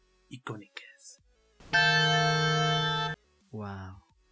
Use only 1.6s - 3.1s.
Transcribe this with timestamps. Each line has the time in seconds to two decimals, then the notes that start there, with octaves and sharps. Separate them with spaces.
1.74 D#3 A4 F5 G6 A6